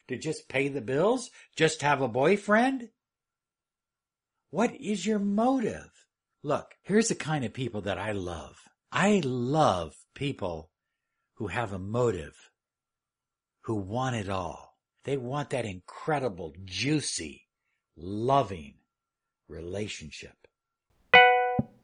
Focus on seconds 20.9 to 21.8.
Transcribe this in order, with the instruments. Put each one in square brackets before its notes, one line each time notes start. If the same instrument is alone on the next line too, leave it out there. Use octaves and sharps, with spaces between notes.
[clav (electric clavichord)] B4 F#5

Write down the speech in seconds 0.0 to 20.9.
To just pay the bills? Just have a boyfriend? What is your motive? Look, here's the kind of people that I love. I love people who have a motive, who want it all. They want that incredible, juicy, loving relationship.